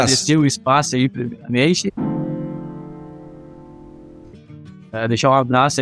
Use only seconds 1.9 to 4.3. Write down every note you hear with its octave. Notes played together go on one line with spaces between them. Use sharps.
D3 D#3 F3 A3 C4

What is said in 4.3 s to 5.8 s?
Uh, deixar um abraço